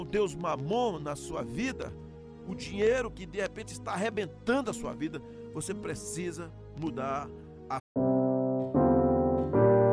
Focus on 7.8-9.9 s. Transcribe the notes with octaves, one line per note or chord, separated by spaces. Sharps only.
C3 G3 C4
E2 D3 G3 C4 F4
A#2 G3 D4 G4